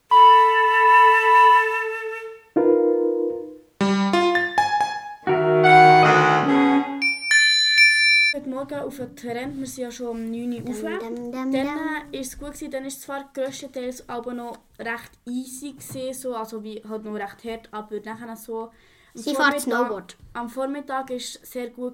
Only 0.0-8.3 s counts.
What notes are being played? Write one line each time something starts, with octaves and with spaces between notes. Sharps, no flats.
A4 B5
D#4 F4 A#4 B4
G3
F4
A6
G#5
G#5
D#3 F#4 A#4 E5
E4 G4 F#5
D2 D#5 F#5
B2 C#4 G#4
D7
A6
D7